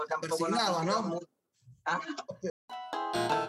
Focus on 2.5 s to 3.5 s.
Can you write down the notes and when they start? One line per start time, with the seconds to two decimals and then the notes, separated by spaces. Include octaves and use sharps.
2.69 E5 F#5 B5
2.93 E4 G#4 C5 G5
3.14 A#2 G#3 D#4 F#5
3.30 D#3 E4 A4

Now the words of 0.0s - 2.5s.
tampoco... Persignado, ¿no? ¿Ah?